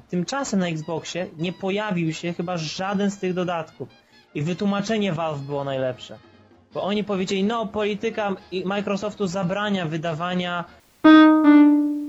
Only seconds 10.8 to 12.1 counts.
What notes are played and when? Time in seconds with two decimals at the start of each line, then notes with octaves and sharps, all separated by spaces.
11.05 D#4
11.45 D4